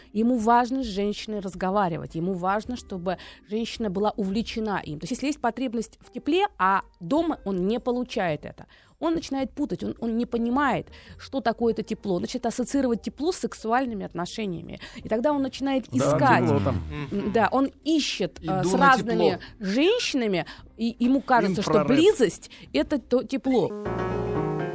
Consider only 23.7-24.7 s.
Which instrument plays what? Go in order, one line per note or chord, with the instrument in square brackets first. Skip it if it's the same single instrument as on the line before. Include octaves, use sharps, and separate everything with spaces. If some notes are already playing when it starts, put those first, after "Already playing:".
Already playing: [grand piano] G#3
[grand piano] A#1 [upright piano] F#3
[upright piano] F#3
[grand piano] A#1 [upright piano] G#3
[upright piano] G#3
[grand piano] D#3 [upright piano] F#3
[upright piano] F3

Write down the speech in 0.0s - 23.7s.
Ему важно с женщиной разговаривать, ему важно, чтобы женщина была увлечена им. То есть если есть потребность в тепле, а дома он не получает это, он начинает путать, он, он не понимает, что такое это тепло, он начинает ассоциировать тепло с сексуальными отношениями. И тогда он начинает Да, искать. тепло там. Да, он ищет э, Иду с разными тепло. женщинами, и ему кажется, что Инфраред. близость это то тепло.